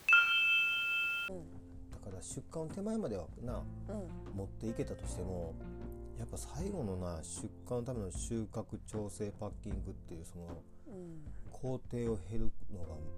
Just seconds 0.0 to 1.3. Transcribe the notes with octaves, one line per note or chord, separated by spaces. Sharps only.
F6 E7